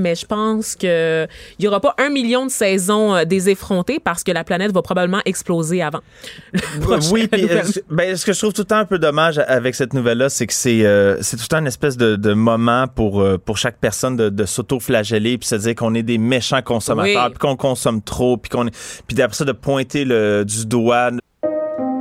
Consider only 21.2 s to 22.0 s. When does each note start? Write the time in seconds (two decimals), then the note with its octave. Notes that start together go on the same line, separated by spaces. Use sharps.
21.43 D#4
21.78 C4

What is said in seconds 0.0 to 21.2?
mais je pense que il y aura pas un million de saisons euh, des effrontés parce que la planète va probablement exploser avant. Prochaine Oui, puis euh, ben, ce que je trouve tout le temps un peu dommage avec cette nouvelle-là, c'est que c'est euh, c'est tout le temps une espèce de, de moment pour euh, pour chaque personne de, de s'auto-flageller puis se dire qu'on est des méchants consommateurs Oui. puis qu'on consomme trop puis qu'on est- puis après ça de pointer le, du doigt